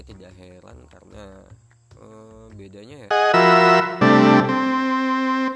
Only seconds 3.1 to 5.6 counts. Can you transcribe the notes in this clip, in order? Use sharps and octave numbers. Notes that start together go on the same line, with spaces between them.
G#4 D#5 F#5
F3 F#4 A#4 E5 B5 E6
C3 G3 A3 D4
C4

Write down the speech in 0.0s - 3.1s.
tidak heran karena eh, bedanya